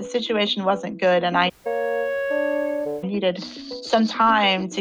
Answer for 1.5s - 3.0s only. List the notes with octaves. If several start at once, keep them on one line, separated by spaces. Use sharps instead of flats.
A#3 C#5
D4
D3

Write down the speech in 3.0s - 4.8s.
needed some time to